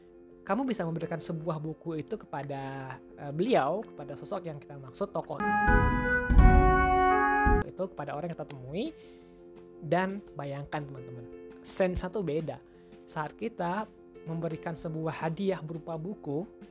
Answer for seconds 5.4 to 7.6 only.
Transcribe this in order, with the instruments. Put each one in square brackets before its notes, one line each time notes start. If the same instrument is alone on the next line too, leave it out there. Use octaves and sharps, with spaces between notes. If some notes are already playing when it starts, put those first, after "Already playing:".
Already playing: [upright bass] G#3 [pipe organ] G#4
[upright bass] B3 [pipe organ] B4
[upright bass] B3
[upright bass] C#4 [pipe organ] F#4
[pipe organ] F#4
G#4
[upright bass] B3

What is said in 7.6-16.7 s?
itu, kepada orang yang kita temui, dan bayangkan teman-teman, sense satu beda. Saat kita memberikan sebuah hadiah berupa buku